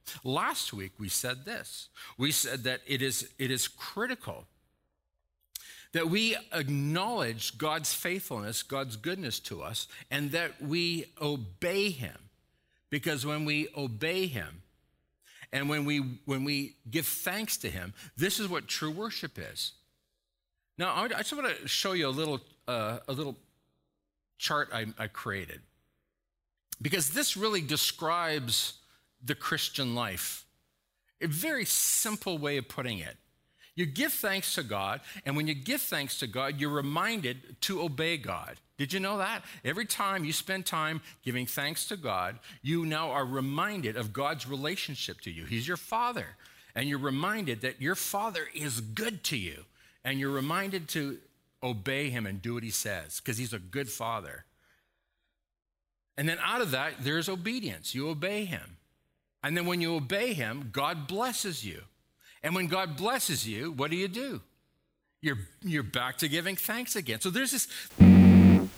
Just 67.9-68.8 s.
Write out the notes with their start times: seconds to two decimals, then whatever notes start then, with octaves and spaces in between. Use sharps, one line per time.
68.00 F#2 F#3 G3 A#3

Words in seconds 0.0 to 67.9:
Last week, we said this. We said that it is, it is critical that we acknowledge God's faithfulness, God's goodness to us, and that we obey Him. Because when we obey Him, and when we, when we give thanks to Him, this is what true worship is. Now, I just want to show you a little, uh, a little chart I, I created. Because this really describes the Christian life. A very simple way of putting it. You give thanks to God, and when you give thanks to God, you're reminded to obey God. Did you know that? Every time you spend time giving thanks to God, you now are reminded of God's relationship to you. He's your Father, and you're reminded that your Father is good to you, and you're reminded to obey Him and do what He says, because He's a good Father. And then out of that, there's obedience. You obey Him. And then when you obey him, God blesses you. And when God blesses you, what do you do? You're, you're back to giving thanks again. So there's this,